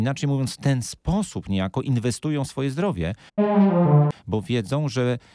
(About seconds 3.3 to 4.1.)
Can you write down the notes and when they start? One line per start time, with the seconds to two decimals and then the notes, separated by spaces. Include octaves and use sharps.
3.38 G#3
3.54 G3
3.69 F3
3.85 D3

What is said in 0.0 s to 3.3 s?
Inaczej mówiąc, w ten sposób niejako inwestują swoje zdrowie,